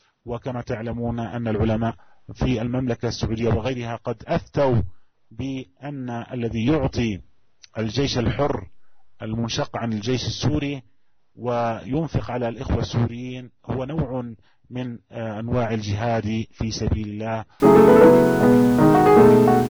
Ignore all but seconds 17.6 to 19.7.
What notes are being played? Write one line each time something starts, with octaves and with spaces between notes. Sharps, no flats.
C#3 F#3 A3 E4 G#4
A3 A4
B3 B4
A4
C#3 F#3 B3 E4 B4
B2 G#3 B3
D#3 G#3 D#4
F#4
G#4
B2 G#3 A3 D#4 A4
F#4